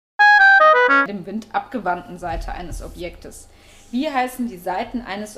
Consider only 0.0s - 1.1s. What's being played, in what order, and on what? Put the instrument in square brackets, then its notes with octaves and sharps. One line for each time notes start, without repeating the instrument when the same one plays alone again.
[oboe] G#5
G5
D#5
B4
C#4